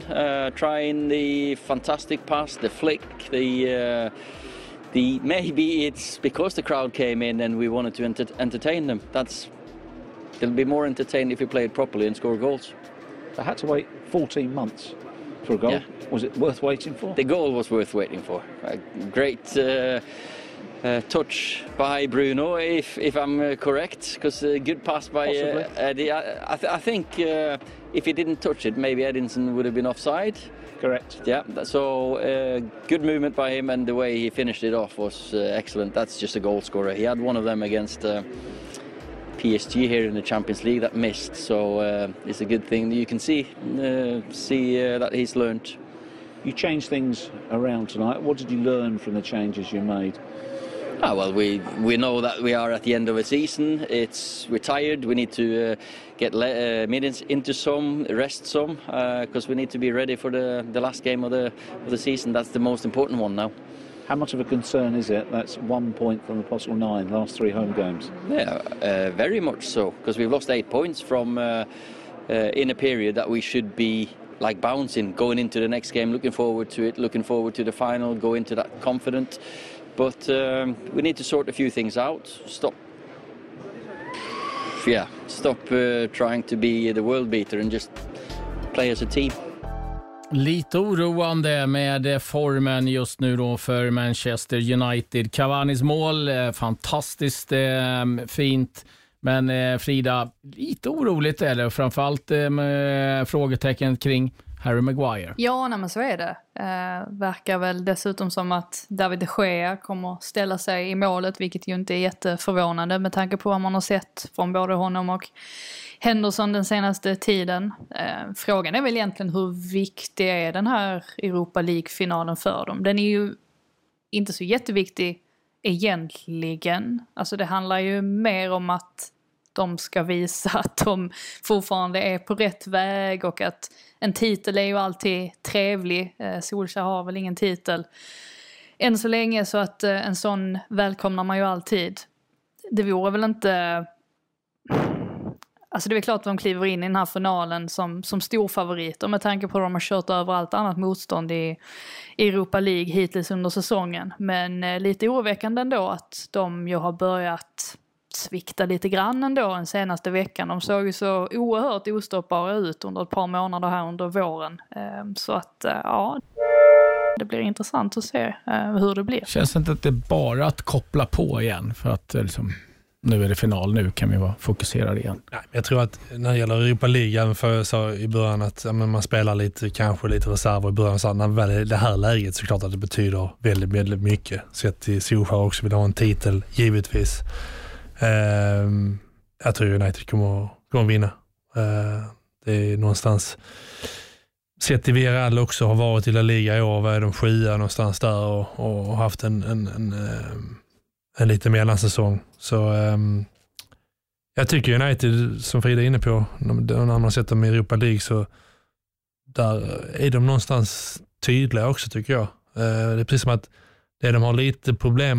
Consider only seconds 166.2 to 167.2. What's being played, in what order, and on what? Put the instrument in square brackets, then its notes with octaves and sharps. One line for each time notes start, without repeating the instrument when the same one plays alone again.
[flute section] A4 A#4 D5 F5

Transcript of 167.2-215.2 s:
det blir intressant att se eh, hur det blir. Känns det inte att det är bara att koppla på igen? För att eh, liksom, nu är det final, nu kan vi vara fokuserade igen. Nej, jag tror att när det gäller Europa League, även för jag sa i början att ja, men man spelar lite, kanske lite reserver i början, så när väl är det här läget så klart att det betyder väldigt, väldigt mycket. Sett till Solskjaer också vill ha en titel, givetvis. Ehm, jag tror United kommer, kommer vinna. Ehm, det är någonstans, sett till Villarreal också har varit i La Liga i år, vad är de sjua någonstans där och, och haft en, en, en, ehm, en lite mellansäsong. Så jag tycker United, som Frida är inne på, när man har sett dem i Europa League så där är de någonstans tydliga också tycker jag. Det är precis som att det de har lite problem